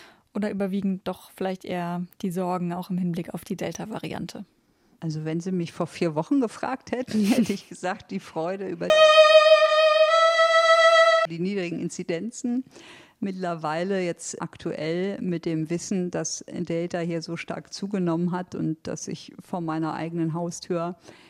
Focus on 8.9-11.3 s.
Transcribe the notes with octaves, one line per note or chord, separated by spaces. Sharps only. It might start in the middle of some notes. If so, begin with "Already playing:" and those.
Already playing: D#5
D#5
E5